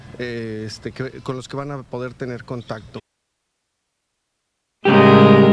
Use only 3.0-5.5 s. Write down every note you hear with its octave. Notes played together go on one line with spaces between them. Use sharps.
A2 C#3 G3 G#3 G4 A#4